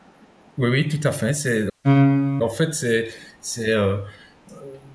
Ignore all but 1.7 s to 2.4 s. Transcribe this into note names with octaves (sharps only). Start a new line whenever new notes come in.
C#3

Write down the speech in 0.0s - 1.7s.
Oui, oui, tout à fait.